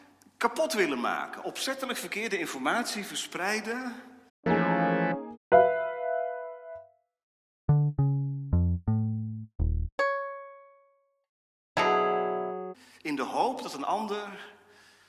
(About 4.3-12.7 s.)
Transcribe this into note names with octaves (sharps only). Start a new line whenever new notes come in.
E3 F3 A3 A#3 C#4 D#4 G#4
B4 E5 F5
D3
C#3
F2
A2
D#1
C#5
B2 D3 F#3 E4 G#4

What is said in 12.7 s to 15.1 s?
in de hoop dat een ander